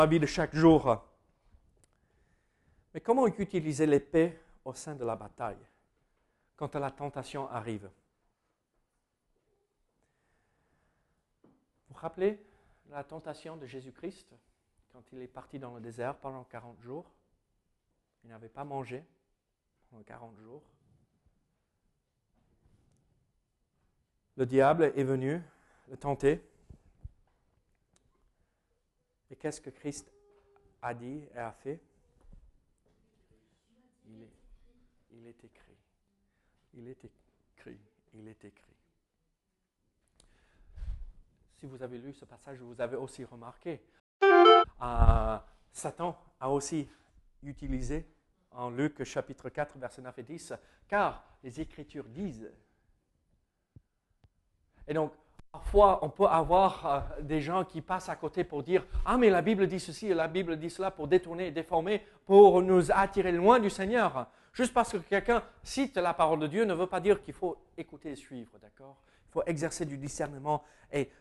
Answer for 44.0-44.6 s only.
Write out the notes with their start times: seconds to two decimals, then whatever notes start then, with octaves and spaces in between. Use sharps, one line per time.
44.22 G4
44.31 F4
44.45 A4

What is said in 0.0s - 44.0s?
la vie de chaque jour? Mais comment utiliser l'épée au sein de la bataille quand la tentation arrive? Vous vous rappelez la tentation de Jésus-Christ quand il est parti dans le désert pendant 40 jours? Il n'avait pas mangé pendant 40 jours. Le diable est venu le tenter. Et qu'est-ce que Christ a dit et a fait? Il est, il est écrit. Il est écrit. Il est écrit si vous avez lu ce passage, vous avez aussi remarqué,